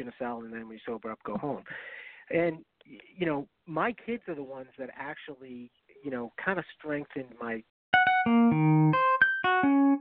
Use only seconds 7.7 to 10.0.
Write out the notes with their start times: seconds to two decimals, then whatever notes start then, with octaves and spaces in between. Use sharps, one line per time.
7.94 F#5
8.07 F#5
8.26 A#3
8.52 D#3
8.93 C5
9.22 G6
9.44 F#4
9.63 C#4